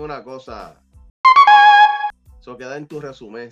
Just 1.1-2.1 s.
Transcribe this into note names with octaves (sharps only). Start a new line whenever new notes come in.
C6
C#6
G#5